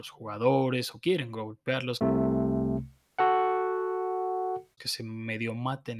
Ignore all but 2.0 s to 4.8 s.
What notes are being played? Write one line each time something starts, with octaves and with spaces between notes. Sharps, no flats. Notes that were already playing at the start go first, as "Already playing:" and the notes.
C2 C3 A3
F#4 A4 F#5